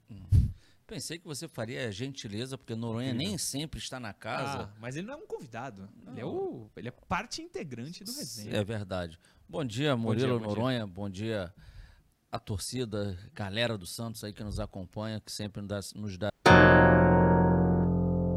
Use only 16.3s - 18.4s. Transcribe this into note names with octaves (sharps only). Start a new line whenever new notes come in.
F1 A#2 F#3 A#3 D#5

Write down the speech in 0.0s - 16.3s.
Hum. Pensei que você faria a gentileza, porque Noronha nem sempre está na casa. Ah, mas ele não é um convidado. Ele é, o, ele é parte integrante do resenha. É verdade. Bom dia, Murilo bom dia, Noronha. Bom dia. bom dia a torcida, galera do Santos aí que nos acompanha, que sempre nos dá, nos dá